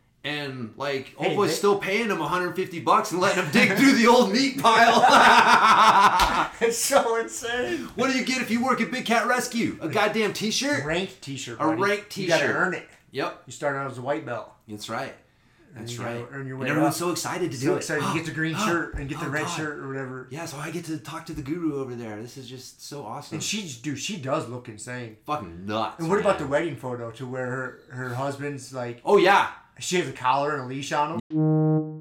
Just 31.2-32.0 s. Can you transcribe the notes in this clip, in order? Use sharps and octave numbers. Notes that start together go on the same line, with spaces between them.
D#3